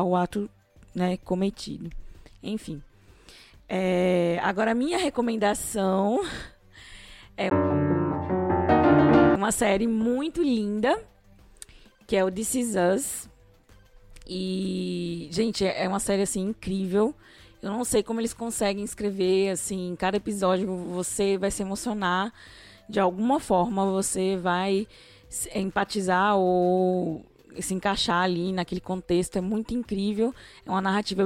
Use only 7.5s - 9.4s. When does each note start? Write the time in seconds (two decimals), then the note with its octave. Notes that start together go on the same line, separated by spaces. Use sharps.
7.51 F#2 D4
7.70 D3
7.90 F3
8.10 F2
8.29 F#3
8.50 F2
8.69 D#2 D#4 F#4
8.83 D3 D4 F4
8.98 D#4
9.09 D#2 D4 F4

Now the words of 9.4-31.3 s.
uma série muito linda, que é o This Is Us. E, gente, é uma série assim incrível. Eu não sei como eles conseguem escrever assim, cada episódio você vai se emocionar de alguma forma, você vai empatizar ou se encaixar ali naquele contexto é muito incrível. É uma narrativa